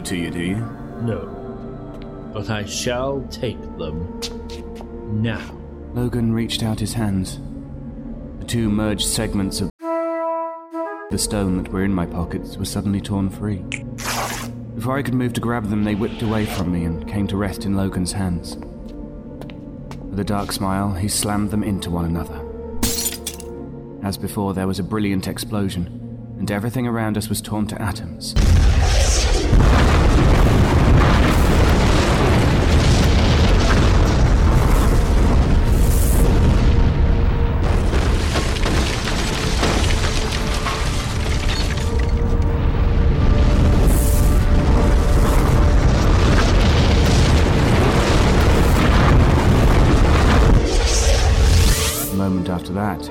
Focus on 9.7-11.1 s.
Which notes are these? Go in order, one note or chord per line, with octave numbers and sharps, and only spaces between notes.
E4
E4
G#4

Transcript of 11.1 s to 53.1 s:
the stone that were in my pockets were suddenly torn free. Before I could move to grab them, they whipped away from me and came to rest in Logan's hands. With a dark smile, he slammed them into one another. As before, there was a brilliant explosion, and everything around us was torn to atoms. That,